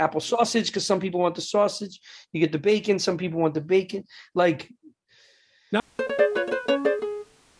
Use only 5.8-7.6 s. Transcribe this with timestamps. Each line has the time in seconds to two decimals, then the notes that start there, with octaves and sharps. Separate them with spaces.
5.99 C5
6.09 C#5
6.19 G#4 C5 D5
6.35 F4 B4 C#5
6.47 C#5
6.51 B4 C5
6.68 C#4 B4 C#5
6.85 G#4 C5 D5
7.02 G#4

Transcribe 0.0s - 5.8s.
apple sausage because some people want the sausage you get the bacon some people want the bacon like Now